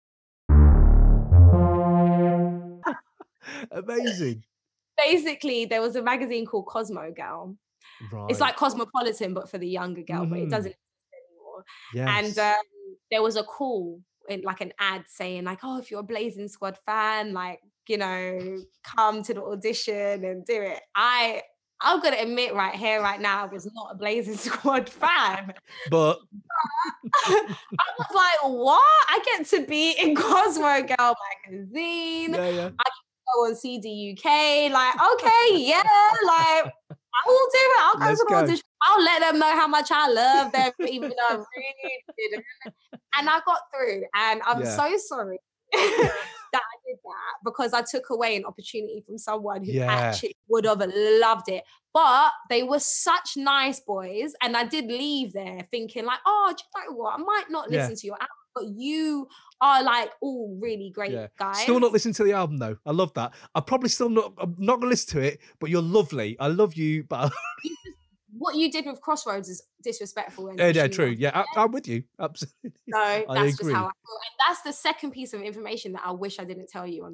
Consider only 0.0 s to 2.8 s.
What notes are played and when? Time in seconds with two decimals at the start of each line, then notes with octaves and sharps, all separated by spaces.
0.49 D2
0.71 D1
1.31 F2
1.53 F3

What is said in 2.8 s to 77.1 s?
Amazing. Basically, there was a magazine called Cosmo Girl. Right. It's like Cosmopolitan, but for the younger girl, but it Mhm. doesn't exist anymore. Yes. And um, there was a call in like an ad saying like, "Oh, if you're a Blazing Squad fan, like you know, come to the audition and do it." I I'm gonna admit right here, right now, I was not a Blazing Squad fan. but I was like, "What? I get to be in Cosmo Girl magazine. yeah, yeah. I can go on CD UK. Like, okay, yeah, like." I will do it. I'll go to the audition. I'll let them know how much I love them, even though I really didn't. And I got through, and I'm Yeah. so sorry that I did that because I took away an opportunity from someone who Yeah. actually would have loved it. But they were such nice boys, and I did leave there thinking like, oh, do you know what? I might not Yeah. listen to your album, but you are like all really great Yeah. guys. Still not listening to the album though. I love that. I probably still not. I'm not to listen to it. But you're lovely. I love you. But what you did with Crossroads is disrespectful. and yeah, yeah, true. Yeah, I, I'm with you. Absolutely. So I that's just agree. how I feel. And that's the second piece of information that I wish I didn't tell you on